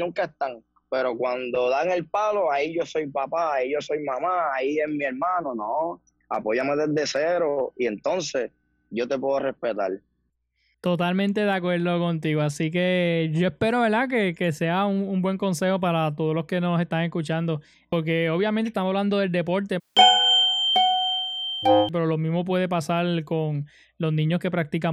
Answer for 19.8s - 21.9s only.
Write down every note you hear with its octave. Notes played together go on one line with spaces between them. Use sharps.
B4 F#5 G#5 G7
F#5
G#2 G5